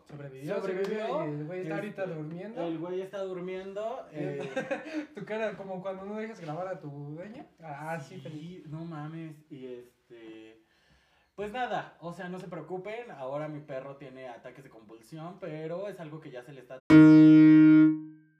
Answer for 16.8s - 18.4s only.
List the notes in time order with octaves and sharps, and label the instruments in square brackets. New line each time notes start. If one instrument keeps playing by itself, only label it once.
[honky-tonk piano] D#3